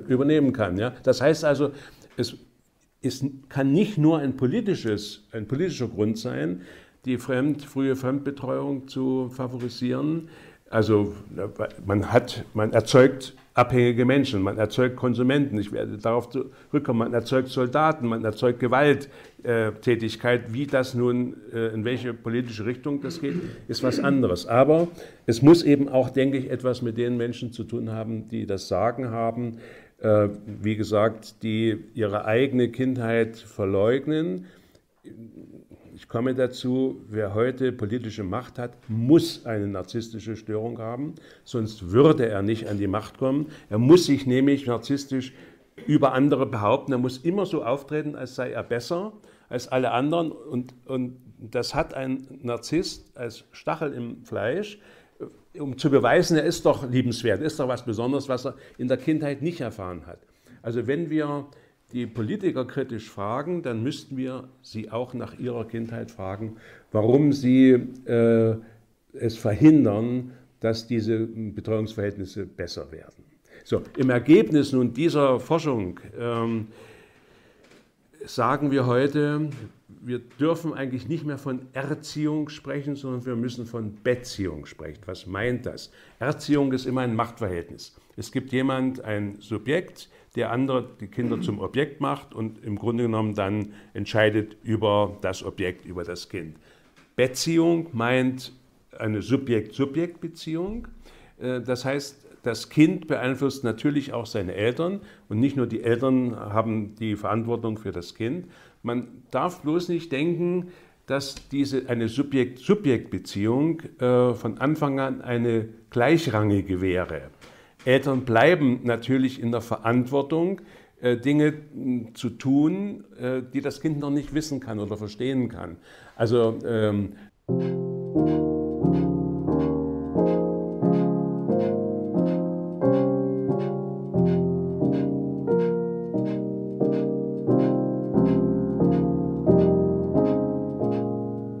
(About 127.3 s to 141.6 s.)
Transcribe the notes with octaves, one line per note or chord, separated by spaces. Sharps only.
C3 F3 C4
D#2 D#3 A#3 F4
D#2 C#3 F3
D#2 D#3 A#3 C#4
F3 A#3 D#4 G#4 C5
C#3 F3 G#3
G#2 D#3 A#3 F4 C5
F3 C4 D#4
C3 G3 C#4 G4 C5
C#3 G3 C#4 F4
F2 C3 F3
C#3 G3 A#3 D#4
F3 A#3 F4 A#4
C3 G3 A#3 D#4
C#3 G3 A#3 D#4 G4
C3 D#3 G3 C4 F4
C#2 C3 F3 C4
D#2 C#3 F3 A#3
F2 C3 G3 A#3 D#4
C#3 G#3 C4 D#4 G#4
A#2 G#3 C#4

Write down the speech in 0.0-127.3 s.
übernehmen kann. Ja? Das heißt also, es es kann nicht nur ein, politisches, ein politischer Grund sein, die fremd, frühe Fremdbetreuung zu favorisieren. Also man, hat, man erzeugt abhängige Menschen, man erzeugt Konsumenten, ich werde darauf zurückkommen, man erzeugt Soldaten, man erzeugt Gewalttätigkeit. Wie das nun, äh, in welche politische Richtung das geht, ist was anderes. Aber es muss eben auch, denke ich, etwas mit den Menschen zu tun haben, die das Sagen haben, wie gesagt, die ihre eigene Kindheit verleugnen. Ich komme dazu, wer heute politische Macht hat, muss eine narzisstische Störung haben, sonst würde er nicht an die Macht kommen. Er muss sich nämlich narzisstisch über andere behaupten, er muss immer so auftreten, als sei er besser als alle anderen. Und, und das hat ein Narzisst als Stachel im Fleisch um zu beweisen, er ist doch liebenswert, ist doch was Besonderes, was er in der Kindheit nicht erfahren hat. Also wenn wir die Politiker kritisch fragen, dann müssten wir sie auch nach ihrer Kindheit fragen, warum sie äh, es verhindern, dass diese Betreuungsverhältnisse besser werden. So, Im Ergebnis nun dieser Forschung ähm, sagen wir heute, wir dürfen eigentlich nicht mehr von Erziehung sprechen, sondern wir müssen von Beziehung sprechen. Was meint das? Erziehung ist immer ein Machtverhältnis. Es gibt jemand, ein Subjekt, der andere die Kinder zum Objekt macht und im Grunde genommen dann entscheidet über das Objekt, über das Kind. Beziehung meint eine Subjekt-Subjekt-Beziehung. Äh, das heißt, das Kind beeinflusst natürlich auch seine Eltern und nicht nur die Eltern haben die Verantwortung für das Kind, man darf bloß nicht denken, dass diese, eine Subjekt-Subjekt-Beziehung äh, von Anfang an eine gleichrangige wäre. Eltern bleiben natürlich in der Verantwortung, äh, Dinge hm, zu tun, äh, die das Kind noch nicht wissen kann oder verstehen kann. Also ähm,